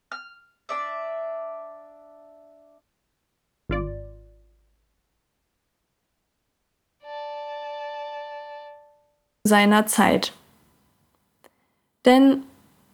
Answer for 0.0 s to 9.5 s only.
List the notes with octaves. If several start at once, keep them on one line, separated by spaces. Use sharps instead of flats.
F6
D4 D5 E5
G#1 F4 D5
D5 A5